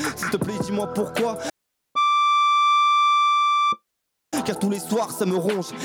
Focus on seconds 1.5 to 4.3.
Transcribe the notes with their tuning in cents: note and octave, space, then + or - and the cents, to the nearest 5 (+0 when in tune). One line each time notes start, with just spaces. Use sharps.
D6 +0